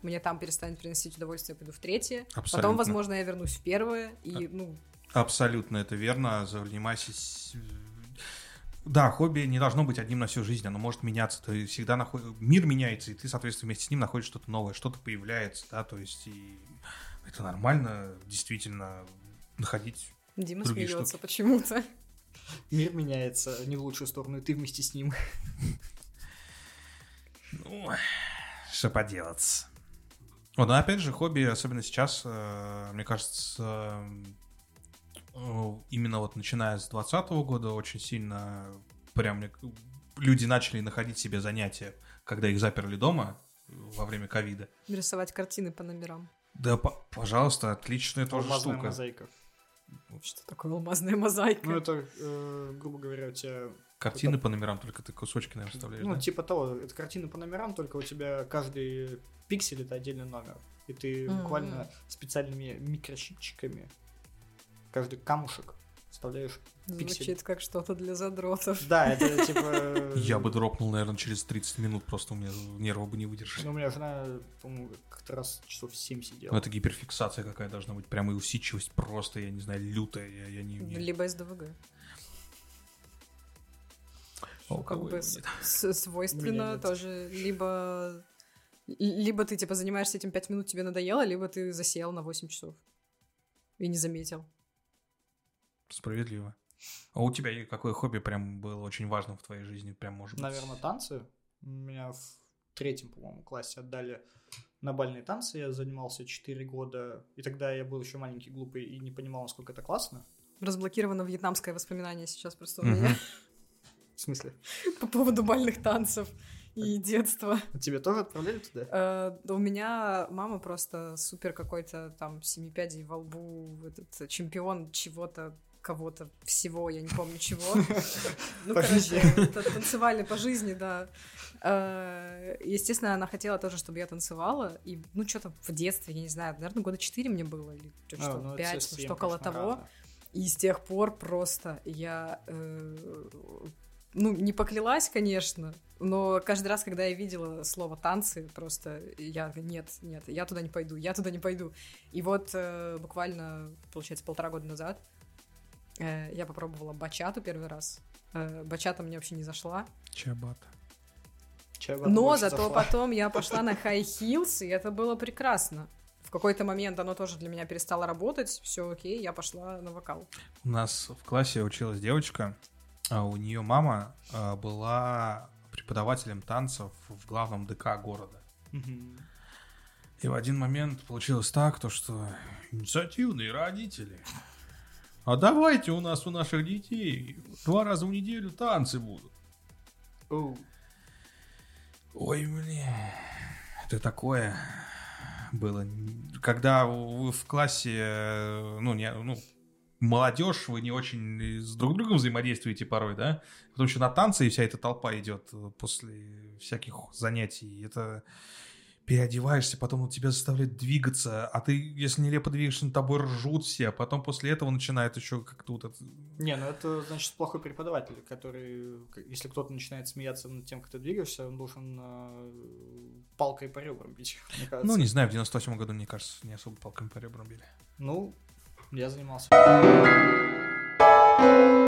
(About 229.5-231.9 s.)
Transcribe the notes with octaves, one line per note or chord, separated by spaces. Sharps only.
B4 D#5 E5 F#5
D3 B4
C3 E3 F#3 B3 D4
D#6 F6 G#6 B6 C7
A4 D5 E5 G#5 B5
C4 C#4 B4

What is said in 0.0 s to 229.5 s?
мне там перестанет приносить удовольствие, я пойду в третье, Абсолютно. потом, возможно, я вернусь в первое, и, ну... Абсолютно это верно, занимайся да, хобби не должно быть одним на всю жизнь, оно может меняться. Ты всегда находишь... Мир меняется, и ты, соответственно, вместе с ним находишь что-то новое, что-то появляется, да, то есть и это нормально, действительно, находить Дима смеется штуки. почему-то. Мир меняется не в лучшую сторону, и ты вместе с ним. Ну, что поделать. Вот, но опять же, хобби, особенно сейчас, э, мне кажется, именно вот начиная с 2020 года очень сильно прям люди начали находить себе занятия, когда их заперли дома во время ковида. Рисовать картины по номерам. Да, пожалуйста, отличная тоже Алмазная штука. мозаика. Что такое алмазная мозаика? Ну, это, э, грубо говоря, у тебя... Картины это... по номерам, только ты кусочки, наверное, вставляешь, Ну, да? типа того, это картины по номерам, только у тебя каждый пиксель— это отдельный номер. И ты mm-hmm. буквально специальными микрощипчиками каждый камушек вставляешь Звучит пиксель. как что-то для задротов. Да, это типа... Я бы дропнул, наверное, через 30 минут, просто у меня нервы бы не выдержали. Ну, у меня жена, по-моему, как-то раз часов 7 сидела. Ну, это гиперфиксация какая должна быть, прямо и усидчивость просто, я не знаю, лютая. Я, я не, не... Либо СДВГ. У как бы свойственно тоже. Либо, либо ты, типа, занимаешься этим 5 минут, тебе надоело, либо ты засел на 8 часов и не заметил. Справедливо. А у тебя какое хобби прям было очень важным в твоей жизни? Прям, может быть? Наверное, танцы. Меня в третьем, по-моему, классе отдали на бальные танцы. Я занимался 4 года. И тогда я был еще маленький, глупый и не понимал, насколько это классно. Разблокировано вьетнамское воспоминание сейчас просто у меня В смысле? по поводу бальных танцев и детства. Тебе тоже отправляли туда? Э, у меня мама просто супер какой-то там семипядей во лбу, этот чемпион чего-то, кого-то, всего, я не помню чего. Ну, короче, танцевали по жизни, да. Э, Естественно, она хотела тоже, чтобы я танцевала. И, ну, что-то в детстве, я не знаю, наверное, года 4 мне было, или А, что, ну, это 5, совсем, что около того. И с тех пор просто я, э, ну, не поклялась, конечно, но каждый раз, когда я видела слово танцы, просто я, нет, нет, я туда не пойду, я туда не пойду. И вот э, буквально, получается, полтора года назад я попробовала бачату первый раз. Э, бачата мне вообще не зашла. Чабата. Но зато зашла. потом я пошла на high heels, и это было прекрасно. В какой-то момент оно тоже для меня перестало работать, все окей, я пошла на вокал. У нас в классе училась девочка, а у нее мама а, была преподавателем танцев в главном ДК города. Мгм. И в один момент получилось так, то что инициативные родители. А давайте у нас у наших детей два раза в неделю танцы будут. Оу. Ой, блин, это такое было. Когда вы в классе, э, ну, не, ну, молодежь, вы не очень с друг другом взаимодействуете порой, да? Потому что на танцы и вся эта толпа идет э, после всяких занятий. Это переодеваешься, потом тебя заставляют двигаться, а ты, если нелепо двигаешься, над тобой ржут все, а потом после этого начинают еще как-то вот это... Не, ну это значит плохой преподаватель, который, если кто-то начинает смеяться над тем, как ты двигаешься, он должен э, палкой по ребрам бить, мне кажется. Ну, не знаю, в 98 году, мне кажется, не особо палками по ребрам били. Ну, я занимался